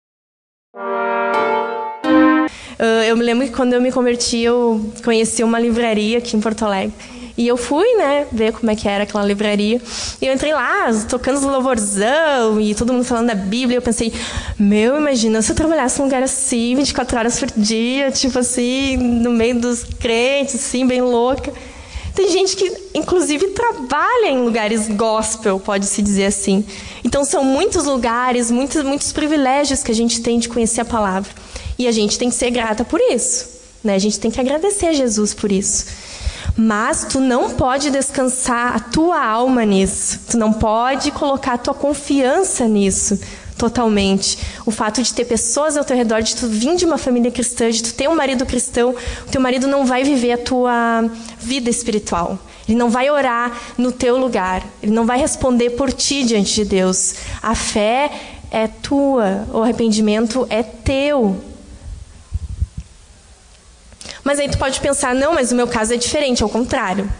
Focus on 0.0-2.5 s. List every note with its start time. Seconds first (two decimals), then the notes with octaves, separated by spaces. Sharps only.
0.77 G3 A#3
1.34 A4
2.04 C4 D#4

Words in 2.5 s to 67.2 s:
Uh, eu me lembro que quando eu me converti, eu conheci uma livraria aqui em Porto Alegre. E eu fui, né, ver como é que era aquela livraria. E eu entrei lá, tocando os louvorzão e todo mundo falando da Bíblia. Eu pensei, meu, imagina se eu trabalhasse num lugar assim, 24 horas por dia, tipo assim, no meio dos crentes, assim, bem louca. Tem gente que, inclusive, trabalha em lugares gospel, pode-se dizer assim. Então, são muitos lugares, muitos, muitos privilégios que a gente tem de conhecer a palavra. E a gente tem que ser grata por isso. Né? A gente tem que agradecer a Jesus por isso. Mas tu não pode descansar a tua alma nisso. Tu não pode colocar a tua confiança nisso totalmente. O fato de ter pessoas ao teu redor, de tu vir de uma família cristã, de tu ter um marido cristão, o teu marido não vai viver a tua vida espiritual. Ele não vai orar no teu lugar. Ele não vai responder por ti diante de Deus. A fé é tua, o arrependimento é teu. Mas aí tu pode pensar, não, mas o meu caso é diferente, ao contrário.